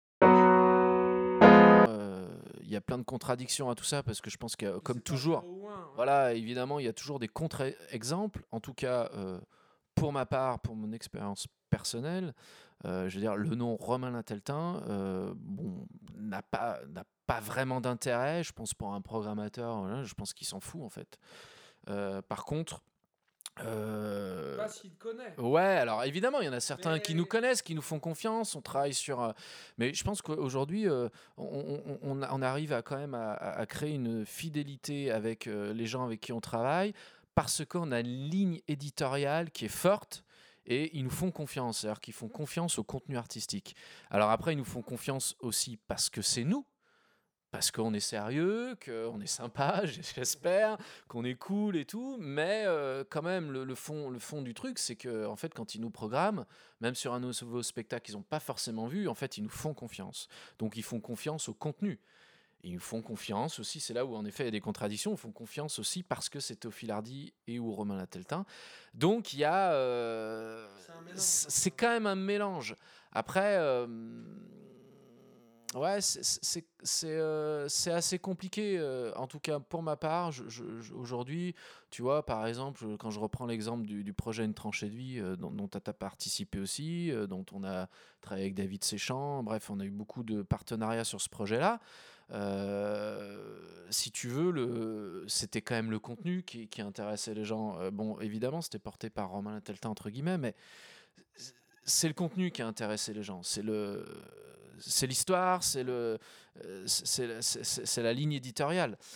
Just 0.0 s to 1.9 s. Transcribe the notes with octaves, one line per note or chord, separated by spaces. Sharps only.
F#3 B3 F#4
F3 G#3 B3 F4